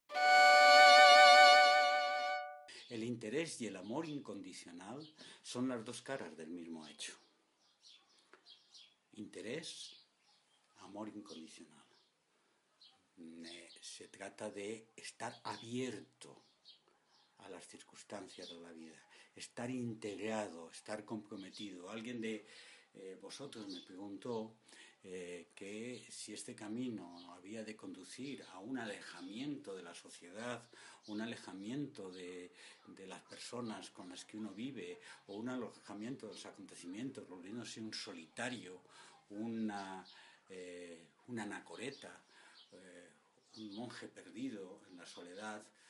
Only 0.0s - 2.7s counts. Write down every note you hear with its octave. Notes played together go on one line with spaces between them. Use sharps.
D5 F#5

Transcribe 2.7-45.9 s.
El interés y el amor incondicional son las dos caras del mismo hecho. Interés, amor incondicional se trata de estar abierto a las circunstancias de la vida, estar integrado, estar comprometido. Alguien de eh, vosotros me preguntó eh, que si este camino había de conducir a un alejamiento de la sociedad, un alejamiento de, las personas con las que uno vive, o un alejamiento de los acontecimientos, volviéndose un solitario, una, eh, una anacoreta, eh, un monje perdido en la soledad